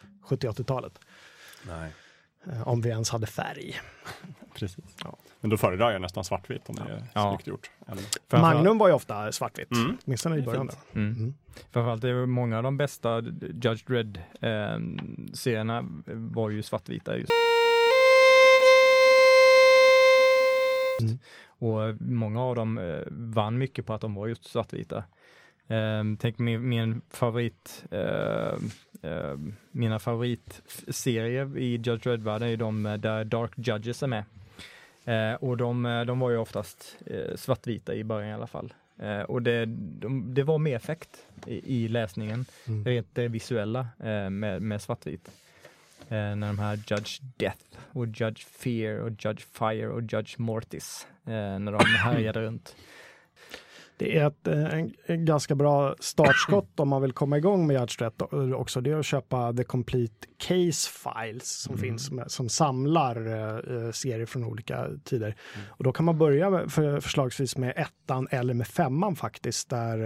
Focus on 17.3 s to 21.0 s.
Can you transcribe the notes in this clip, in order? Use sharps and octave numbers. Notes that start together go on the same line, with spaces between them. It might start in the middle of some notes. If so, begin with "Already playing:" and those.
Already playing: A#4
C5
C5